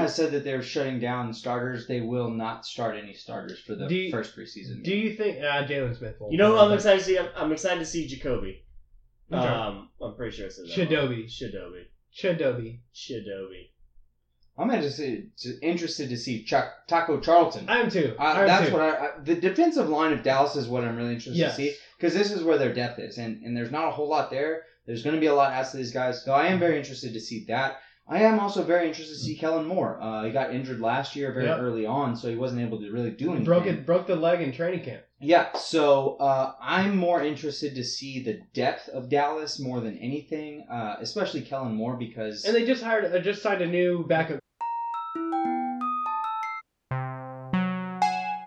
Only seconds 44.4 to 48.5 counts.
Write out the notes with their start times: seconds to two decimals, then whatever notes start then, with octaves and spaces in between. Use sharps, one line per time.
44.61 A#5
44.94 E6
45.15 E4
45.32 G5
45.45 B3
45.81 D#6
46.06 A5
46.24 E6
46.43 C7
46.91 C3
47.53 F#3
48.02 F#5 G#5 C7 E7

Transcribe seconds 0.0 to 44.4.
has said that they're shutting down starters. They will not start any starters for the Do you- first preseason. Do you think uh, Jaylon Smith will? You know who I'm excited to see? I'm, I'm excited to see Jacoby. Okay. Um, I'm pretty sure I said that. Shadobi. Shadobi. Chadobi. Shadobi. I'm interested interested to see Chuck, Taco Charlton. I am too. Uh, I am that's too. what I, I. The defensive line of Dallas is what I'm really interested Yes. to see because this is where their depth is, and and there's not a whole lot there. There's going to be a lot asked of these guys, so I am very interested to see that. I am also very interested to see Kellen Moore. Uh, he got injured last year very Yep. early on, so he wasn't able to really do anything. broke it, broke the leg in training camp. Yeah, so uh, I'm more interested to see the depth of Dallas more than anything, uh, especially Kellen Moore because And they just hired, uh, just signed a new backup